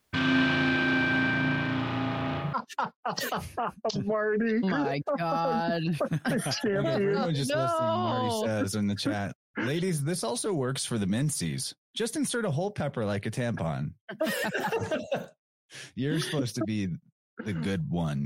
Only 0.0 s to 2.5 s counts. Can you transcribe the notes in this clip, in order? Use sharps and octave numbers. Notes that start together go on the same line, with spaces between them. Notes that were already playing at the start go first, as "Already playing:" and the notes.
D3 F3 C4 G5